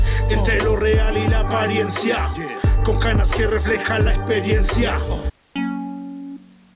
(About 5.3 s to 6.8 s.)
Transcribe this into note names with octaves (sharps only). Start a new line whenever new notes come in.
F#3 A#3 C#4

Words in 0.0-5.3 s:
entre lo real y la apariencia, con canas que reflejan la experiencia.